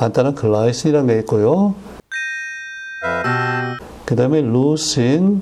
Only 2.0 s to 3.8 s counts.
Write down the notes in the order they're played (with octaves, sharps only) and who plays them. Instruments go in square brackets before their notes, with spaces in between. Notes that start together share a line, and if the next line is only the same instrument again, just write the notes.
[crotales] G6 A#6 D#7
[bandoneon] F2 B4 E5 [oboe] F5
[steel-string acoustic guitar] B2 G4 [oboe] C4 [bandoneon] A5 [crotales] E6 F6 A#6